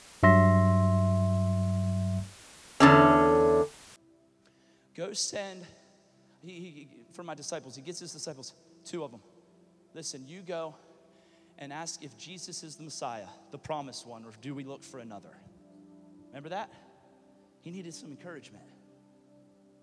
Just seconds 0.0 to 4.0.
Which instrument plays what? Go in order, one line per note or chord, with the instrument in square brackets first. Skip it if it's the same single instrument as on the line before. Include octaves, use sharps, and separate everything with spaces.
[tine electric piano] G2 F#3 E5 C6 A#6
[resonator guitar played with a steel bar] E2 D3 C#4